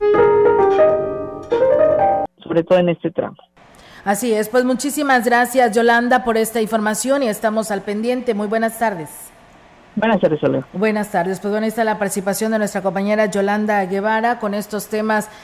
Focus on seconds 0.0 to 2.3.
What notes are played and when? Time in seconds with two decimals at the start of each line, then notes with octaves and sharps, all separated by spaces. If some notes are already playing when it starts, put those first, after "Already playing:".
Already playing: G#4
0.14 G#4
0.18 A#4
0.45 A#4
0.58 G4
0.78 D#5
0.89 D#5
1.52 A#4
1.60 C5
1.70 D5
1.79 D#5
1.89 D5
1.99 G5